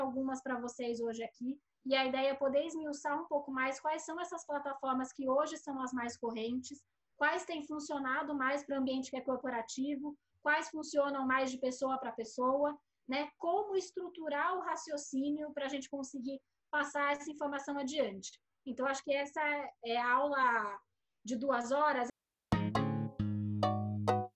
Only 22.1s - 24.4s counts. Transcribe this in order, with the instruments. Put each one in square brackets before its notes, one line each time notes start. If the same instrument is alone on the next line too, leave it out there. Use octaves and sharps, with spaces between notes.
[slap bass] G#2 F3 G#3 [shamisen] D#4
[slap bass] A2 D3 [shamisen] C4 C#4 G#4
[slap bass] G#2
[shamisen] D#4 F#4 D5
F#4 B4 D#5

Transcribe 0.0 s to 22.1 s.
algumas para vocês hoje aqui, e a ideia é poder esmiuçar um pouco mais quais são essas plataformas que hoje são as mais correntes, quais têm funcionado mais para o ambiente que é corporativo, quais funcionam mais de pessoa para pessoa, né? Como estruturar o raciocínio para a gente conseguir passar essa informação adiante. Então, acho que essa é a aula de duas horas,